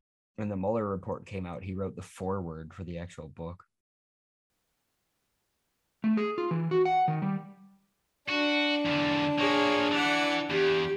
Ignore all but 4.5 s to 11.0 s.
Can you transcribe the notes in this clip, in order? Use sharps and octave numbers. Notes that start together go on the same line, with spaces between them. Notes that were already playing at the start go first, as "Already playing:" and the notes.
A3
G#4
F4
E3
F#4
F#5
D#3
G3
D4 F#4
E2 D3
F3 A#3 G#4 C#5
E3 D5 F#5
E2 G4